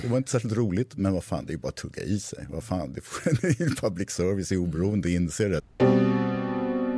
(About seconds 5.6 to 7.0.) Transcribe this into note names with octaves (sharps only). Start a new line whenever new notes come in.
B2 G3 C4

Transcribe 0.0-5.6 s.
Det var inte särskilt roligt, men vad fan, det är ju bara att tugga i sig. Vad fan, det får, public service är oberoende, inser det.